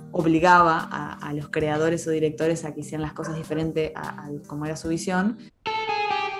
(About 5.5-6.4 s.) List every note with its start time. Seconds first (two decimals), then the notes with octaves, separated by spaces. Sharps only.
5.67 A4
5.89 G#4
6.11 G4